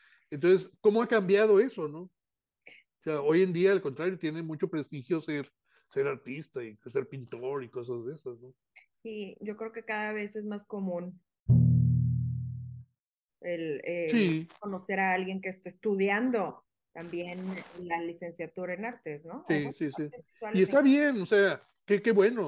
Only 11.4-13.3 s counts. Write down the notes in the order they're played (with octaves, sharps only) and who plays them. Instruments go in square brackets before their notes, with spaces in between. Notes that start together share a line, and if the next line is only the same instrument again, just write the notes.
[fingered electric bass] F2 B2 E3 A#3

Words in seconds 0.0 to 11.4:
Entonces, ¿cómo ha cambiado eso, no? O sea, hoy en día, al contrario, tiene mucho prestigio ser, ser artista y ser pintor y cosas de esas, ¿no? Sí, yo creo que cada vez es más común